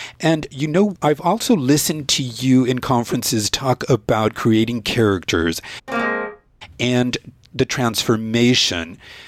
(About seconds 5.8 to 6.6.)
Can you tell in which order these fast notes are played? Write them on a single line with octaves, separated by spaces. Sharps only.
C4 A#3 F3 G#3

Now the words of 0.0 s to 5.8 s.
And you know, I've also listened to you in conferences talk about creating characters